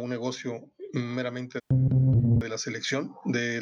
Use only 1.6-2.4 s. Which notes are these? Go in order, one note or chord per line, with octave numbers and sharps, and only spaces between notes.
C3
C3
A#2